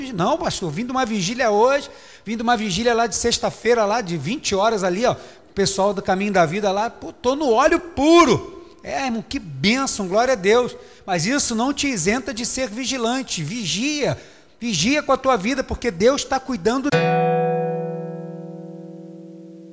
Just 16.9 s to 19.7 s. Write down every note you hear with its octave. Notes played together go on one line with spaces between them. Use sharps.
E3 F#3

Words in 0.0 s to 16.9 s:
Não, pastor, vim de uma vigília hoje, vim de uma vigília lá de sexta-feira, lá de 20 horas ali, ó. O pessoal do caminho da vida lá, pô, tô no óleo puro. É, irmão, que bênção, glória a Deus. Mas isso não te isenta de ser vigilante. Vigia, vigia com a tua vida, porque Deus está cuidando